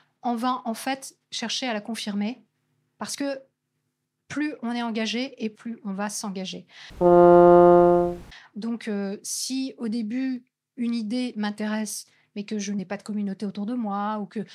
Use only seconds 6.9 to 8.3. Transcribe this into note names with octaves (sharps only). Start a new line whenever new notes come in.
F3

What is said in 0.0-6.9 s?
on va en fait chercher à la confirmer parce que plus on est engagé et plus on va s'engager.